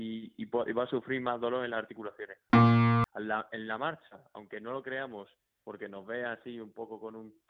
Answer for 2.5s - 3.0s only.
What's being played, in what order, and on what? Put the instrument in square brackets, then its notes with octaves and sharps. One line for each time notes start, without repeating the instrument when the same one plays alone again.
[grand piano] A#2